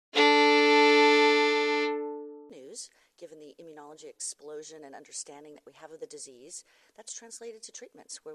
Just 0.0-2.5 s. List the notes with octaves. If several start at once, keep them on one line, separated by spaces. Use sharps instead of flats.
D4 A4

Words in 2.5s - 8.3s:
news, given the immunology explosion and understanding that we have of the disease, that's translated to treatments where